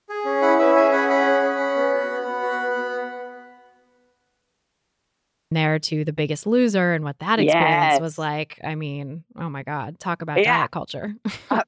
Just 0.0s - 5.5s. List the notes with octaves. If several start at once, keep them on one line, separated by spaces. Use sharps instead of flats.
G#4
C#4
E4 F#5 B5
C#4 B4 E5
G#4 E5 G#5
C#4 F#5 B5
G#4 F#5 B5
C#4
C#4
C#4
B3
F#4
B3
B3
F#4
B3
B3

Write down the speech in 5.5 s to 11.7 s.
there to the biggest loser and what that experience yes. was like i mean oh my god talk about yeah. diet culture uh,